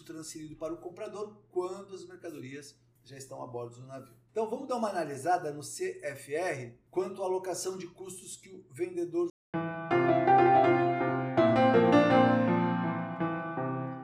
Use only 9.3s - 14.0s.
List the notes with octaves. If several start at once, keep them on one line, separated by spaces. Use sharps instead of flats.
E3
C3 F4
E4
C3 G4
F4
G4
E4
C3 F4
C3
A#2 E4
C4
F3 A#3
D4
A#2 C4
F3
E3
E3
C3